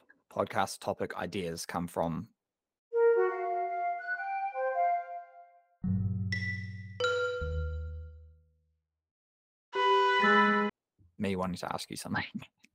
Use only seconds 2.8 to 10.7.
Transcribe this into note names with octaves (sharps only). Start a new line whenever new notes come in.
A#4
F#4
F5
F5
F#6
G5
C5
F5
G2 A#2 F#3
B6
B4 F6
D#2
G4 B4
G#3 E6 A6 B6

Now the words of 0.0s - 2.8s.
podcast topic ideas come from